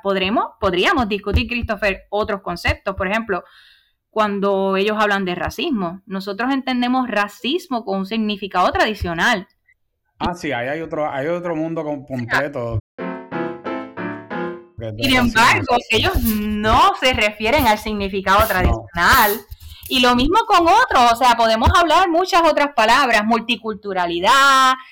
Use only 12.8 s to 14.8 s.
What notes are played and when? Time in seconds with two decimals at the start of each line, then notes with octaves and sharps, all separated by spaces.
12.98 F#3 A3 C4
13.32 C#3 F3 G#3 B3 E4
13.64 G#3 C4 E4 A4
13.97 A2 F#3 A3 D4
14.30 F3 G#3 B3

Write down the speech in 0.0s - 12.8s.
¿Podremos? Podríamos discutir, Christopher, otros conceptos. Por ejemplo, cuando ellos hablan de racismo. Nosotros entendemos racismo con un significado tradicional. Ah, sí, ahí hay otro, hay otro mundo completo.